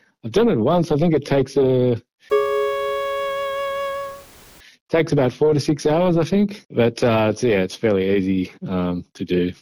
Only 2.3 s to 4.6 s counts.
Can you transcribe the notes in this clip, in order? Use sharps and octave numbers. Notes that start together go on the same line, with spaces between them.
G#4 C#5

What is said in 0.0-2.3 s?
I've done it once. I think it takes a